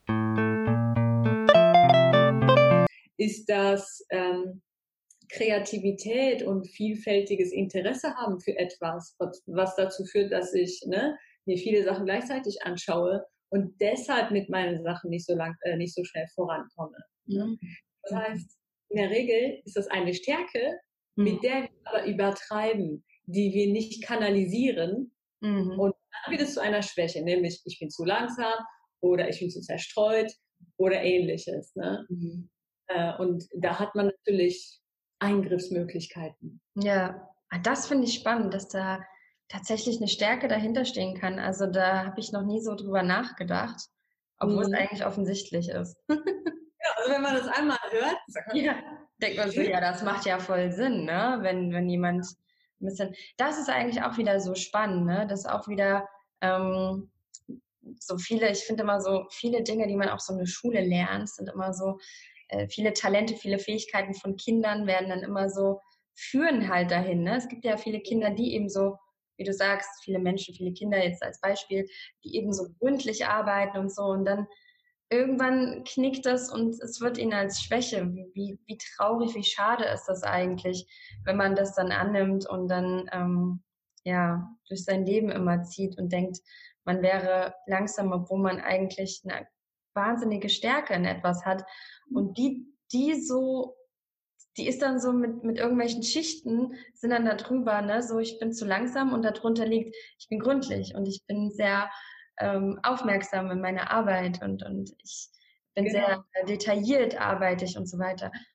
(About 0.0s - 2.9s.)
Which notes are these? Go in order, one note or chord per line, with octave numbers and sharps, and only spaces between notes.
A2
A3
A#2
A#2
A3
D5
F3 E5
F5
C3
F5
E5
A3 D5
C3
C5
D5
F3